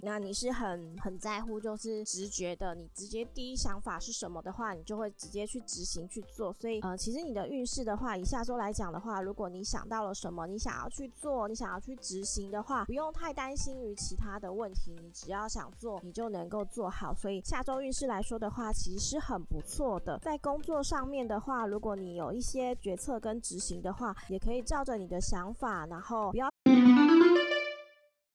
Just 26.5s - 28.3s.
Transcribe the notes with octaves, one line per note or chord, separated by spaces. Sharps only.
C4
B3
B3
D4
E4
F4
D5
D5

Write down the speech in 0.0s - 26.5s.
那你是很很在乎，就是直觉的，你直接第一想法是什么的话，你就会直接去执行去做。所以，呃，其实你的运势的话，以下周来讲的话，如果你想到了什么，你想要去做，你想要去执行的话，不用太担心于其他的问题，你只要想做，你就能够做好。所以下周运势来说的话，其实是很不错的。在工作上面的话，如果你有一些决策跟执行的话，也可以照着你的想法，然后不要。